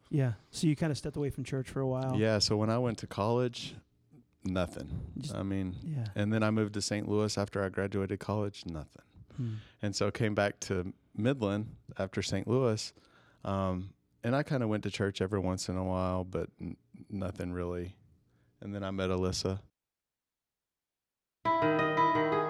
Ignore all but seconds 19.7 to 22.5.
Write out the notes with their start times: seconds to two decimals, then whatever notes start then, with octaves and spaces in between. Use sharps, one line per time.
21.45 E4
21.62 D#3
21.79 D#5
21.97 E4
22.15 D#3
22.32 G#4